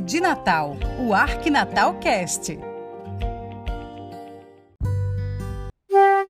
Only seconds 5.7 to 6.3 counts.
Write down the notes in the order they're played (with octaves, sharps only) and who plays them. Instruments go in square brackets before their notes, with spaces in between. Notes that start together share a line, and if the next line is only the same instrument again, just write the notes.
[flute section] G4